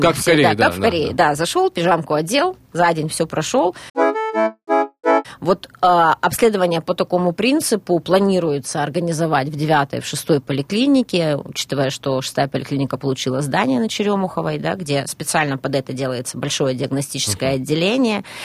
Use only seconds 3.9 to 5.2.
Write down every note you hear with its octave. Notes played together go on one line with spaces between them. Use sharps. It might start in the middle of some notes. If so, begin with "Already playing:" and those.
C#4 E4 G#4 B4
A4
A3 E4 A4
C#4 E4 G#4
C#4 E4 A4 B4